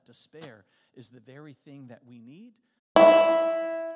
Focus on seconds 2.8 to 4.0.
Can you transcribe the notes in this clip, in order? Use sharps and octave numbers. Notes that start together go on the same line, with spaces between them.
E4